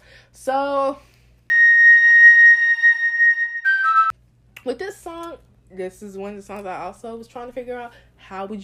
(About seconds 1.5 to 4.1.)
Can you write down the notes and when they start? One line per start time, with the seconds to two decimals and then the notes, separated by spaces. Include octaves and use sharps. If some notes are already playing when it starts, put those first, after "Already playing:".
Already playing: A#6
3.64 G6
3.83 E6
3.95 E6